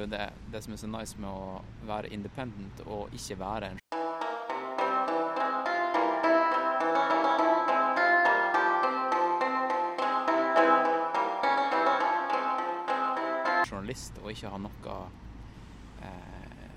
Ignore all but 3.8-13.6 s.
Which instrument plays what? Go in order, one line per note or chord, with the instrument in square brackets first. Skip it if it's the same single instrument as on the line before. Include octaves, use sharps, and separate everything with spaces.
[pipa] E3
A#3
C3
G3 C4
E3
G#3 C4
C3 F4
E3 G3 A#3
C3 E4
G3 C4
E3
C#4
G3 A#3 E4
C#4
F3 E4
G#3 C4
C3 F4
G3 A#3
F3 G4
C4
F3
C4
F3
G#3 C4
C3 E4
E3 G#3 C4
E3
G3 A#3
C#3 C#4
C#4
E3 G3 C4
C#4
F3 C#4
G#3 C4
F3
G#3 C4
C3 E4
F3 C4 F4